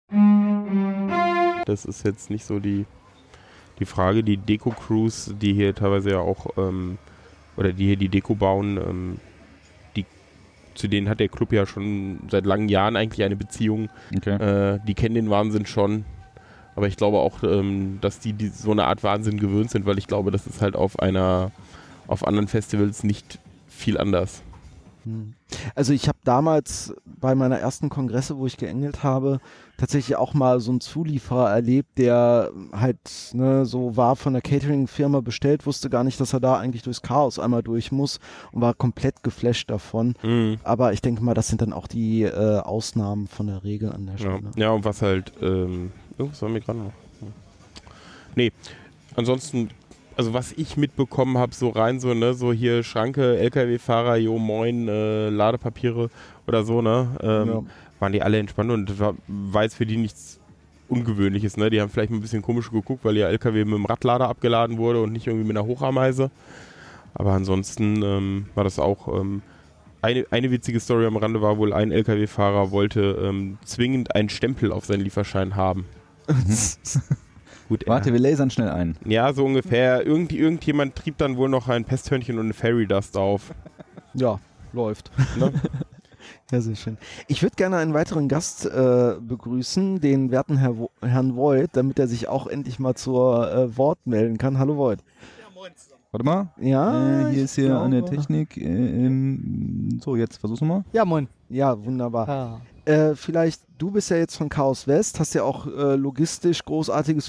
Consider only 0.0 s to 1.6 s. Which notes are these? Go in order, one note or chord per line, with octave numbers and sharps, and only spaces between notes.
G#3
G3
F4